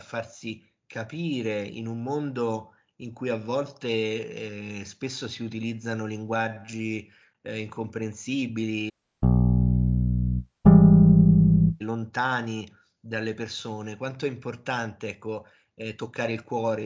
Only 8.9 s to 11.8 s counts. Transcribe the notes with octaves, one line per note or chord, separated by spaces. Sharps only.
B1
G#1 E3 G3 G#3